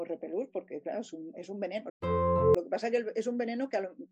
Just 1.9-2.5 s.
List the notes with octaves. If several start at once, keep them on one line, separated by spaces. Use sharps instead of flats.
F2 C5
C3 F3 A3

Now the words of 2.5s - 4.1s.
Lo que pasa es que es un veneno que a,